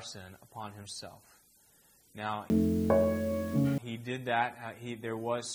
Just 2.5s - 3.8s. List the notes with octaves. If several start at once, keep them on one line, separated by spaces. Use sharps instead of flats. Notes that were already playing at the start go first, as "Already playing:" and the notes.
Already playing: F2 D#3 A3
C#5
C#3 A3